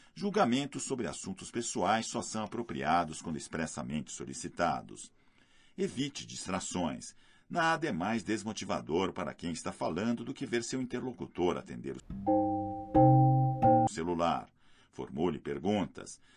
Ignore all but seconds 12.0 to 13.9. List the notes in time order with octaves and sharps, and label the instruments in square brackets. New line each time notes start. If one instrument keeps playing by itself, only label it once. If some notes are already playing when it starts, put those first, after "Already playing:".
[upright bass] G2
[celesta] D#4 C5 G5
[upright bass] C3 [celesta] D#4 C5 G5
[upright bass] A#2 [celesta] D#4 C5 G5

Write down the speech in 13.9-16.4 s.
celular. Formule perguntas.